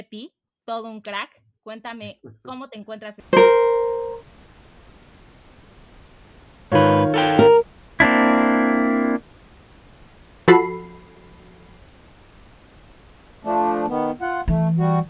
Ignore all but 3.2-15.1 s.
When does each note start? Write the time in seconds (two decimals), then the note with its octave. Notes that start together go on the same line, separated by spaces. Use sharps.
3.33 A#4 C5
6.72 G#2 D#3 F4 B4 C#5
7.14 A4 F5 G5
7.39 A#4
8.00 A#3 C4 D4 E4
10.48 F3 F#4 A4 B5 C7
13.45 F3 A3 D4
13.88 D#3 B3
14.21 F4 F#5
14.48 E3 A3
14.79 G3 F#4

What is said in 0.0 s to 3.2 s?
ti, todo un crack. Cuéntame cómo te encuentras